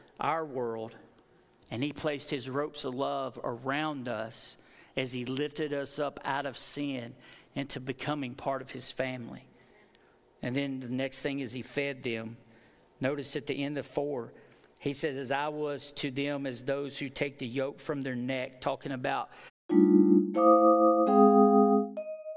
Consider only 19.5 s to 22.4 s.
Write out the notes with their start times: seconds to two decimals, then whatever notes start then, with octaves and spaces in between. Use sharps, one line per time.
19.69 G3 A3 D4 D#4 F4
20.34 A3 E4 C5 F5 D6 D#6
21.06 G#3 C4 G#4 F5 G5 D#6
21.97 D#5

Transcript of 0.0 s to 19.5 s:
our world, and he placed his ropes of love around us as He lifted us up out of sin into becoming part of His family. And then the next thing is He fed them. Notice at the end of four, He says, As I was to them as those who take the yoke from their neck, talking about